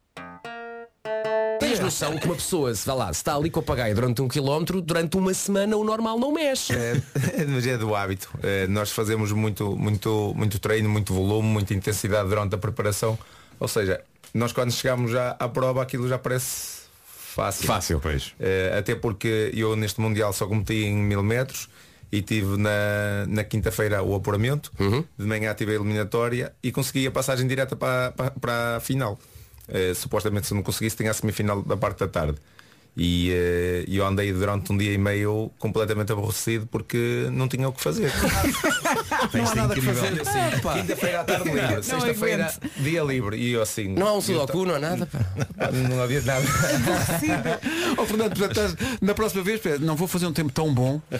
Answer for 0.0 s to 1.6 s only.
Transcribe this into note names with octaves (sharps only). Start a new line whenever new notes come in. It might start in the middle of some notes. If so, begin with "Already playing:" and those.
F2
A#3
A3
A3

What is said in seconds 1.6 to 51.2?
tens noção que uma pessoa, se vá lá, se está ali com o papagaio durante um quilómetro, durante uma semana o normal não mexe. É, mas é do hábito. É, nós fazemos muito, muito, muito treino, muito volume, muita intensidade durante a preparação. Ou seja, nós quando chegamos já à prova aquilo já parece fácil. Fácil. Pois. Eh, até porque eu neste Mundial só competi em mil metros e tive na, na quinta-feira o apuramento, de manhã tive a eliminatória e consegui a passagem direta para, para, para a final. Eh, supostamente se não conseguisse tinha a semifinal da parte da tarde. E eh, eu andei durante um dia e meio completamente aborrecido porque não tinha o que fazer. Não há nada que fazer. Assim, Quinta-feira à tarde livre, sexta-feira dia livre. E eu assim. Não há um sudoku, não há nada. Não havia nada. Ó Fernando, portanto, estás- na próxima vez não vou fazer um tempo tão bom